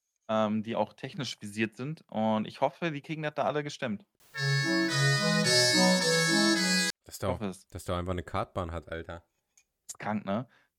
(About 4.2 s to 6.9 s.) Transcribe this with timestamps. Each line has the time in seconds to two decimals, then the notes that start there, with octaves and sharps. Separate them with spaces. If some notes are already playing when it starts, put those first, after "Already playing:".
4.34 C#3 A4 C#5
4.62 F#3 C#4 E4
4.89 C#3 B4 D#5
5.17 E3 G#3
5.44 B2 A4 C#5
5.72 F#3 B3 D#4
6.00 E3 A4 C#5
6.28 G#3 C#4 E4
6.55 F#3 G#4 B4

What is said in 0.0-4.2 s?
ähm, die auch technisch visiert sind und ich hoffe, die kriegen das da alle gestemmt.